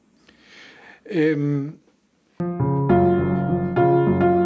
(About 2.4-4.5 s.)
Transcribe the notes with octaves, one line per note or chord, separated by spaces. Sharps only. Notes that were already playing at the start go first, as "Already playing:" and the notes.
Already playing: F3
C#3
F#2 F4
F#1
F3
C#3 F4
F#2
F4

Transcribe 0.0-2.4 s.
Øhm,